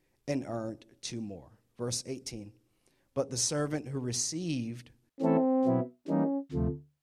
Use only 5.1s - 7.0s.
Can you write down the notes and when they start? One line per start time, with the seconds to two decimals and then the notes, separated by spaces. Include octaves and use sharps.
5.21 E3 A3 C4 C#4 E4 A4
5.65 B2 F#3 B3 E4
6.08 E3 G3 A#3 C#4 D#4
6.52 D2 C3 F3 A3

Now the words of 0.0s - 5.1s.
and earned two more. Verse 18. But the servant who received